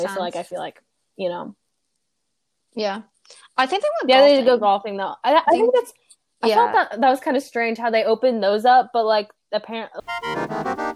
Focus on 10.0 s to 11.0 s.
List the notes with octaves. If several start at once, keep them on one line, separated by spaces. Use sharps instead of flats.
F5 A#5 C6
D#2 A#4 B5 C6
C#3 E3 G3 A#3 D#4 F4
D#3 E3 G#3 A3 B3
G2 A#3 C4 F#4 G4
A#3 D4 D#4 G4